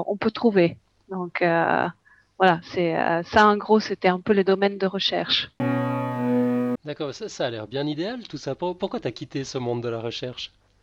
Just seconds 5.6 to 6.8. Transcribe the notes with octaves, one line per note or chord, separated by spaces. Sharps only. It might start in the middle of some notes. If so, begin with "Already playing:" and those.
Already playing: B2 C#4
B3